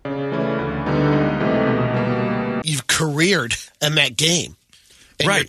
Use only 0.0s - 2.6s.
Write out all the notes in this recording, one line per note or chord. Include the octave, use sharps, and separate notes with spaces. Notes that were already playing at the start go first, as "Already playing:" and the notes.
C#3 D5
E3 A3 C#4 E4
D2
D3 G3 B3 D#4
C#2 D#5
C3 E3 A3
B2
G3 A#3